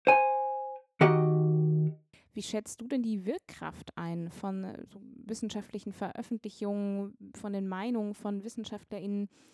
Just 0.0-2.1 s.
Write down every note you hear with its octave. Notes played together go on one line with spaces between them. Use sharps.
C5 G#5
D#3 F#4 G4 D#5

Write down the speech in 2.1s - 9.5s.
Wie schätzt du denn die Wirkkraft ein von äh, so wissenschaftlichen Veröffentlichungen, von den Meinungen von WissenschaftlerInnen